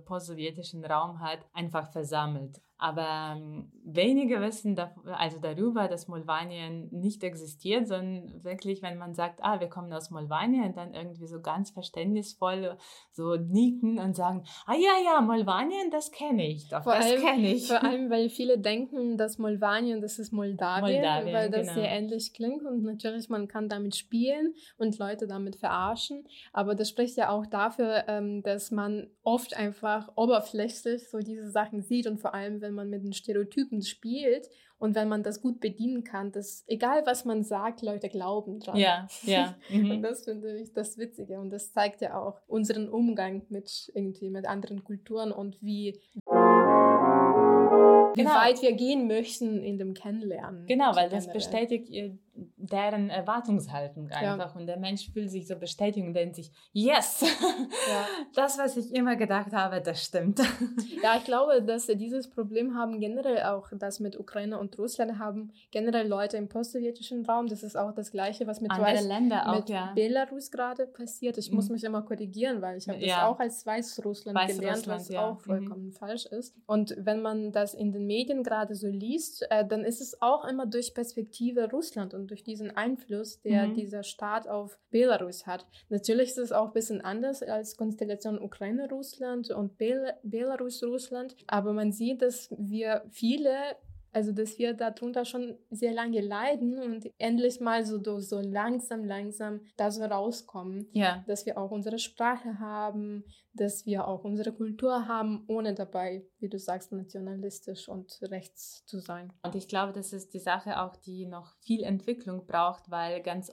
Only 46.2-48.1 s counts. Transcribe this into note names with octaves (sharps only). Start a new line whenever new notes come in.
F#3 A#3 F4 G#4 C5
A#2 G#3 C#4 F#4 C5
C3 F#3 C#4 F4
A#2 F#3 C#4 G#4
A#3 D#4 G#4 C5